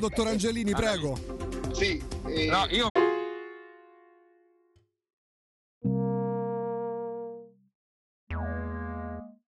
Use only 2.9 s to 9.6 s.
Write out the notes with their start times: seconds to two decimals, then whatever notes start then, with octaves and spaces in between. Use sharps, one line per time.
2.95 F4 F#4 G#4 C6
5.84 C3 G3 A#3 C4
8.30 E2 G#3 A#3